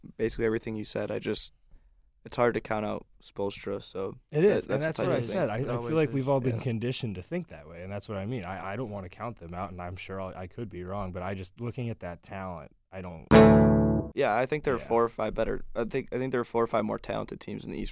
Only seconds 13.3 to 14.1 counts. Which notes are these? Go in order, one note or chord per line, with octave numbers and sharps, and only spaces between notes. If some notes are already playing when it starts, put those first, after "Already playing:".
D2 A2 E3 A3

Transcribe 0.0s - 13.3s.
basically everything you said. I just it's hard to count out Spoelstra. So It is, That- and that's that's what I type of thing. said. I, I feel like is. we've all been Yeah. conditioned to think that way, and that's what I mean. I, I don't want to count them out, and I'm sure I'll, I could be wrong, but I just looking at that talent, I don't.